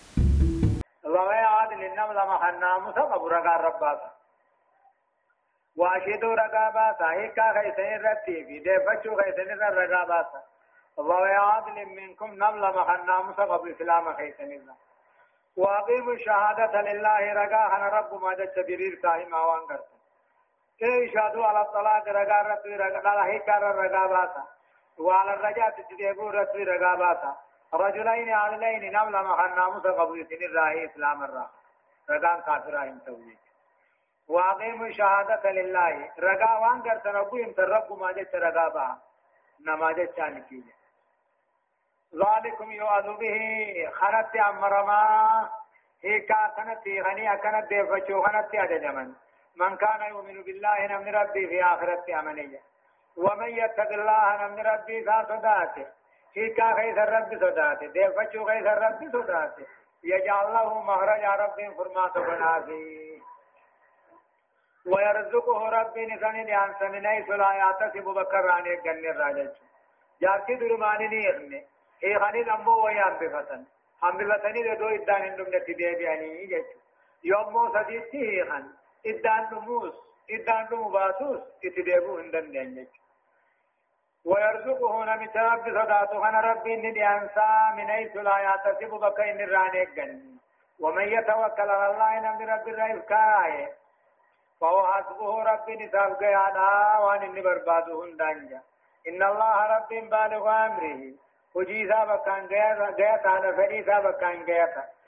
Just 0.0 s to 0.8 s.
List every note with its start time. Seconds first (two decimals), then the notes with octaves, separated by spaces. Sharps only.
0.17 C#2 F#2
0.40 E4
0.63 D3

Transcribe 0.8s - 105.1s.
لغي عادل النمل مخنامو سقب رقار رباسا واشدوا رقابا صحيحا خيسن رتي في دفتشو خيسن رقابا الله عادل منكم نمل مخنا مصقب الإسلام خيسن الله واقيموا الشهادة لله رقا هنا رب ما جت برير كاهي ما وانقرت كي شهدوا على الطلاق رقا رتوي رقا لا هي كار رقا باسا وعلى الرجاء تجديبوا رتوي رقا باسا رجلين عاللين نمل مخنا مصقب الإسلام إسلام الرقا رقا كافرين توجيه واقيموا شهادة لله رقا وان قرتن ابو انت رب ما جت رقا با نما جت نتيجة ذلكم يؤذ به خنت امرما هيكا كانت غني كانت دفچو خنت ادجمن من كان يؤمن بالله نمن ربي في آخرة أمنية ومن يتق الله نمن ربي ذا صداته هيكا غيث الرب صداته. دفچو غيث الرب صداته. يجعل له مخرج رب فرمات بنافيه ويرزقه ربي نسان ديان سمين اي سلا ياتسب بكر عن الجنة الراجج. جارتي درماني نيغني هي خاني دمو ويان بفتن هم بفتني لدو ادان اندم دي بياني جج. يوم سديتي هي خان ادان نموس ادان نمباتوس اتدابو هندن ديان ويرزقه نمت رب صداته خان ربي نديان سا من اي سلا ياتسب بكر عن الراجج ومن يتوكل على الله نمد رب الرئيس كايه فهو حسبه رب نساب قيانا وان اني برباده هندانجا إن الله رب بالغ أمره وجي سابا كان قياتا أنا فني سابا كان قياتا